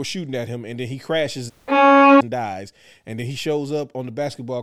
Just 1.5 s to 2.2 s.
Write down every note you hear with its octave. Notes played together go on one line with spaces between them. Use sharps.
C#4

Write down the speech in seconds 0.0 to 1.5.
shooting at him, and then he crashes